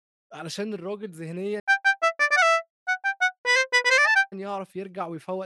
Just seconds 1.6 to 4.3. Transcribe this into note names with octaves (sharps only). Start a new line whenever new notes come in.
G5
G5
E5
D5
D5
F#5
E5
F#5
G5
F#5
B4
C5
B4
B4
C5
D5
A5
G5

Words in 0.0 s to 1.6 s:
علشان الراجل ذهنيا